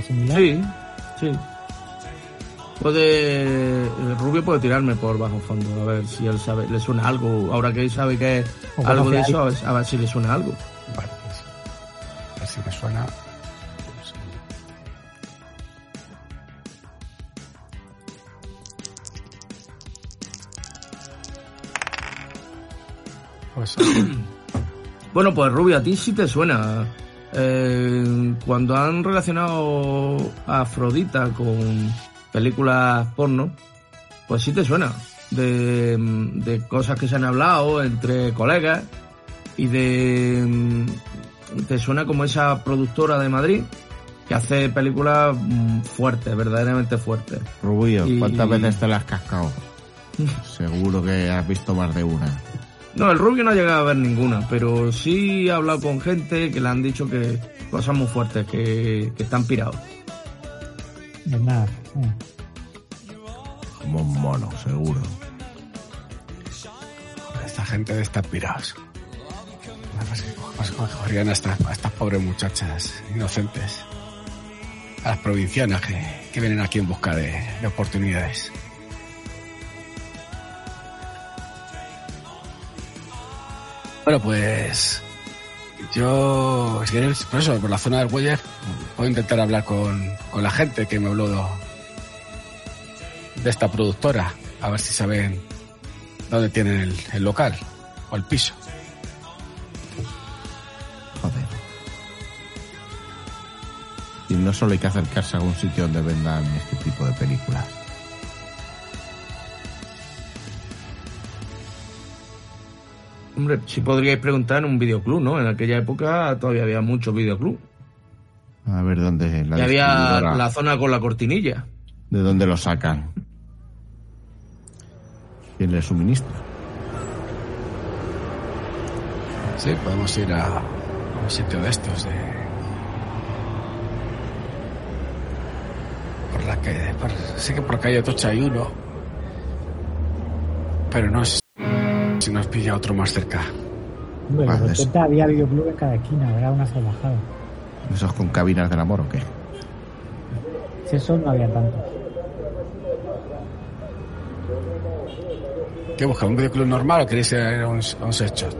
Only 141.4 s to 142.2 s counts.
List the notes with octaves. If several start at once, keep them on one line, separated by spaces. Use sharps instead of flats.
G#2 B2 D#3 G#3